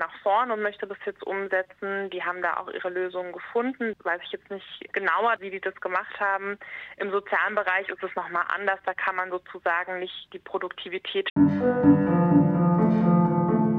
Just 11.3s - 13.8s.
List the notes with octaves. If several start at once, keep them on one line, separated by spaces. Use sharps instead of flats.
G2
B3
G2
F3
G2
F3
A3
F3
F3
A3